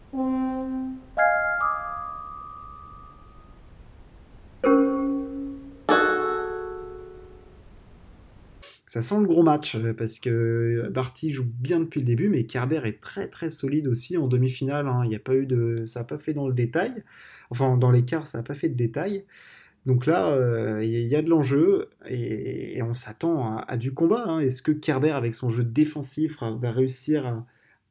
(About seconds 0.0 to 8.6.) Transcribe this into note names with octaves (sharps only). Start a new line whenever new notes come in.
C4
D#5 F5 G#5 F6 G#6 C7
D6 D#6
C#4 G4 A#4 C5
F#4 G#4 A4